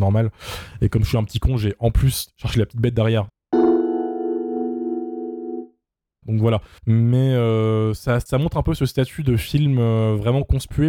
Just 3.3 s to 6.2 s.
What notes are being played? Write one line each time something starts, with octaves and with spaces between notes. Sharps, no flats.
B3 E4 F4 G#4 A4 F#5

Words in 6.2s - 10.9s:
Donc voilà. Mais euh, ça, montre un peu ce statut de film vraiment conspué.